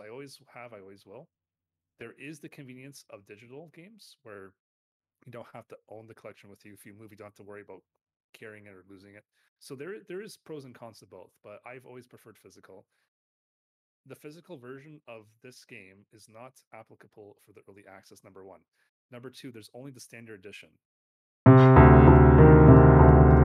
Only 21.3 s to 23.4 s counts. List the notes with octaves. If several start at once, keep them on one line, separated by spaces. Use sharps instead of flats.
C3
D2
D2
D#3
C3
D2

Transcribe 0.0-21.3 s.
I always have, I always will there is the convenience of digital games where you don't have to own the collection with you. If you move, you don't have to worry about carrying it or losing it. So there there is pros and cons to both, but I've always preferred physical. The physical version of this game is not applicable for the early access, number one. Number two, there's only the standard edition.